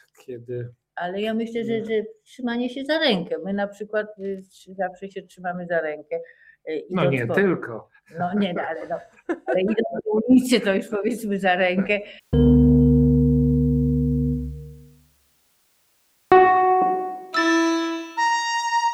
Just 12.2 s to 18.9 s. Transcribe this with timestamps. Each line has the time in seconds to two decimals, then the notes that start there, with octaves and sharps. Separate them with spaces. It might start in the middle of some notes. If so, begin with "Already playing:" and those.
12.33 C#2 D3 B3 A#4
16.32 F#4
17.34 E4 E6 A6
18.17 A#5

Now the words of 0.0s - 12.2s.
kiedy ale ja myślę, że, że trzymanie się za rękę. My na przykład y, zawsze się trzymamy za rękę. y, no nie po- tylko, No nie, no, ale, no, ale idąc po ulicy, to już powiedzmy za rękę,